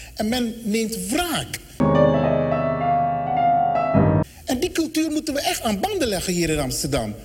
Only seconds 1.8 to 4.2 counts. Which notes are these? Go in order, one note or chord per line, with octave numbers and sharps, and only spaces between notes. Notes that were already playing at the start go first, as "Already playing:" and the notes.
Already playing: E2 C3 D#3 G#3 C#5
D5
E5
D#5
E5
F5
F#5
F5
F#5
E5
A1 G2 D#3 D#5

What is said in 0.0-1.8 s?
En men neemt wraak.